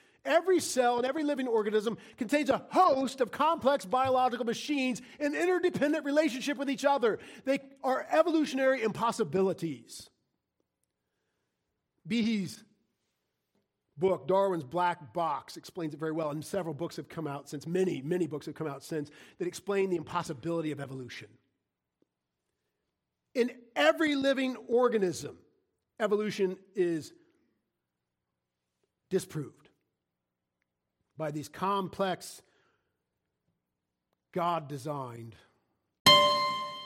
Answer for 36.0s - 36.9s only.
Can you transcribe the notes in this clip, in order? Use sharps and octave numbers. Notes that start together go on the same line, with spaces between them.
C6